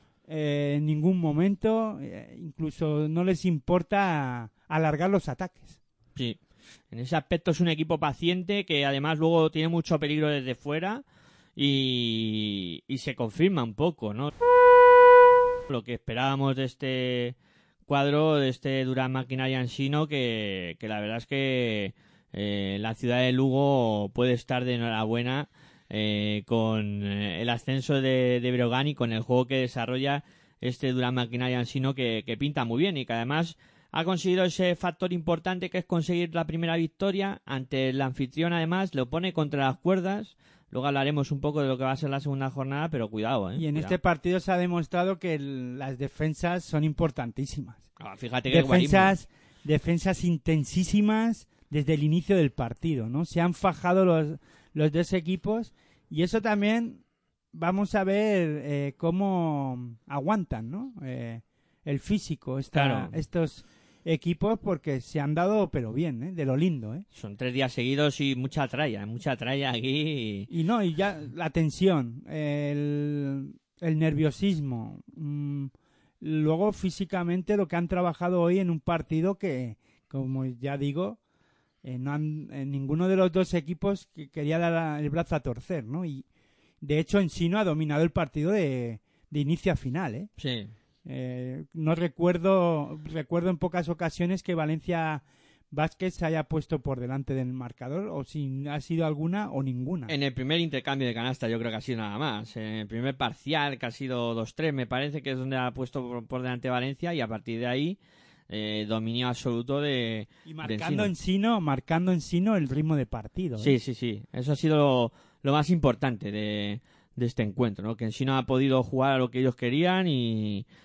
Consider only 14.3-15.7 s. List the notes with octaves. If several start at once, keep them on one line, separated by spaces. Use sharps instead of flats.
B4